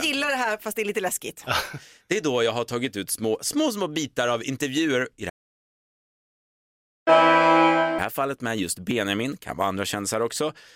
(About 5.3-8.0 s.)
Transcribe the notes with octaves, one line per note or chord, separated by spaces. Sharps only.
E3 C4 D4 E4 C5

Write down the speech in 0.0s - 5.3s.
gillar det här fast det är lite läskigt. Det är då jag har tagit ut små, små, små bitar av intervjuer, i det